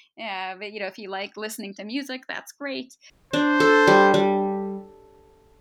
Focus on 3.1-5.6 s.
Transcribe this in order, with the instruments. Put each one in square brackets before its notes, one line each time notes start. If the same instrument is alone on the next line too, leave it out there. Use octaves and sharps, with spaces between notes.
[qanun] D4 [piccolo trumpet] C5
[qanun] A4
G3
G3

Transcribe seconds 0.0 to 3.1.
Uh, but, you know, if you like listening to music, that's great.